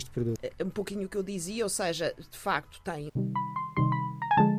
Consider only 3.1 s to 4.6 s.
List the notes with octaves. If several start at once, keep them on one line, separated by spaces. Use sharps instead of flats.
C3 D#3 G3
B5
C6
C3 D#3 G3 C6
B5
A#5
G#5
D3 F3 G#3 A5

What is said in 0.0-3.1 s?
este produto? Uh, um pouquinho o que eu dizia, ou seja, de facto tem